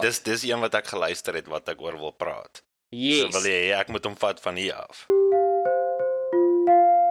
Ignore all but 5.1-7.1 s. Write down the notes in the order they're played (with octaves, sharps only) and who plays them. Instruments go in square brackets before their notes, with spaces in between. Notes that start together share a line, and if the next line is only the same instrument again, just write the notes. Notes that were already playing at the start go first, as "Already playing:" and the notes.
Already playing: [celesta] G4
F5
C5
C5
F4
F5